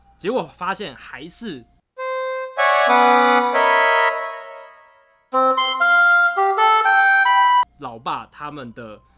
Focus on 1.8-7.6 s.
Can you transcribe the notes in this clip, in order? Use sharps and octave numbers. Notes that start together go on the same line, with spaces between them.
C5
C#5 D5 E5 F#5 G#5 C#6
B3 C#4 B4 F#5 D6 D#6
A#4 C#5 D#5 E5 B5
C4
C6
F5
G4
A4
G5
B5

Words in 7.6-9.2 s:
老爸他们的